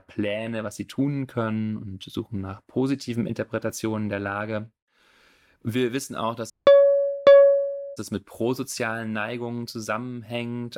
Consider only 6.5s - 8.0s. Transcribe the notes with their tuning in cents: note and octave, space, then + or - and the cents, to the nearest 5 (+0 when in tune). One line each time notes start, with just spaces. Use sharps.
C#5 +20
C#5 +15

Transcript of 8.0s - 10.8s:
es mit prosozialen Neigungen zusammenhängt.